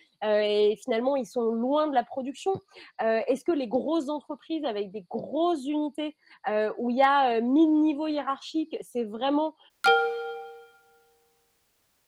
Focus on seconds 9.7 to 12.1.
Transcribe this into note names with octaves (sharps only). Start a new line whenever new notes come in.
A#4 G5 F6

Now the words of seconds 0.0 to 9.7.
et finalement ils sont loin de la production Est-ce que les grosses entreprises avec des grosses unités où il y a mille niveaux hiérarchiques, c'est vraiment